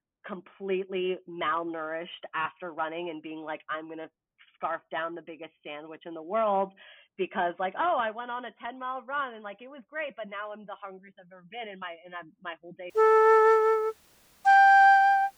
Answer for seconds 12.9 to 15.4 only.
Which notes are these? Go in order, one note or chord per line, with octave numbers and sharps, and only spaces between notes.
A4
G5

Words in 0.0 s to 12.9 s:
completely malnourished after running and being like, I'm going to scarf down the biggest sandwich in the world because like oh I went on a 10 mile run and like it was great but now I'm the hungriest I've ever been and my and I'm, my whole day